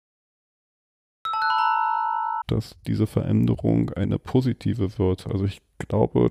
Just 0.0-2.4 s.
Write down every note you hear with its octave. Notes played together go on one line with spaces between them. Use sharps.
E6
A5
F#6
B5
A#5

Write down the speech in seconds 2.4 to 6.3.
dass diese Veränderung eine positive wird. Also ich glaube,